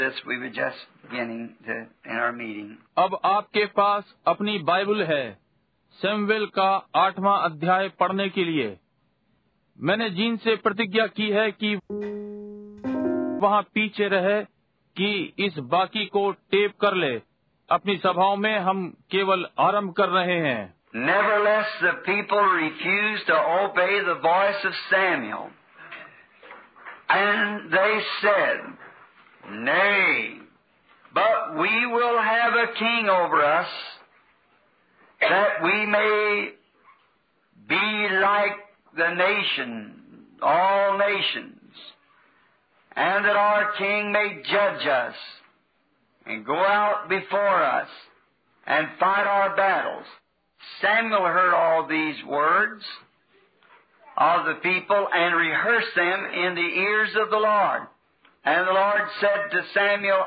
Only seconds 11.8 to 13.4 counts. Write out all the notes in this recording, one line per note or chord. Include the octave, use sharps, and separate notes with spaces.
G#3
C4
D#4
F4